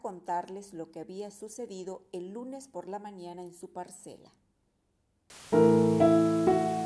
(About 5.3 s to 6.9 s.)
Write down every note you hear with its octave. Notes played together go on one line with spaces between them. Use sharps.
A2 E3 A3 A#4
E4
F#4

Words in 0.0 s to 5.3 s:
contarles lo que había sucedido el lunes por la mañana en su parcela.